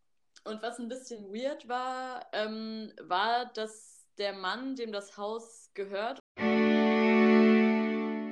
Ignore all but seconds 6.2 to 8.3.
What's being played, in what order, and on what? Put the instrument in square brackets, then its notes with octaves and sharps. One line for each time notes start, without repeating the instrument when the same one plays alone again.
[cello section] A3 D4 F#4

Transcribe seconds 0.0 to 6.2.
Und was ein bisschen weird war, ähm, war, dass der Mann, dem das Haus gehört